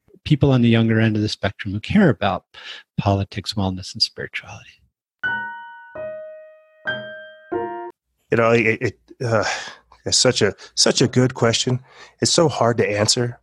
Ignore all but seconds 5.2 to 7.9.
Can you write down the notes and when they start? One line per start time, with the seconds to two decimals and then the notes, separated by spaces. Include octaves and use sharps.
5.23 A#5 F#6
5.95 D#5
6.85 D#5 G6
7.52 F4 A#4